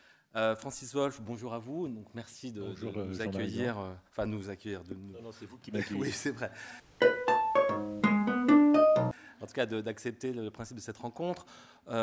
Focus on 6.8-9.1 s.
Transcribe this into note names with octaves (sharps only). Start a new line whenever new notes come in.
B4
A5
C#5
G#2
G#3
B3
D4
D#5
B1